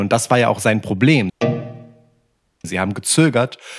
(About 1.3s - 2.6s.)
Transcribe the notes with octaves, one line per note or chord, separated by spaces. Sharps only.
A#2 D#3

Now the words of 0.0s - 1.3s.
Und das war ja auch sein Problem.